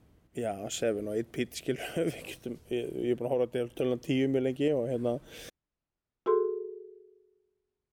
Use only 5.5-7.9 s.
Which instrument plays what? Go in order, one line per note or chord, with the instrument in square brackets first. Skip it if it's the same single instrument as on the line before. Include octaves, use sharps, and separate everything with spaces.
[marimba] F#4 G#4 A4 C6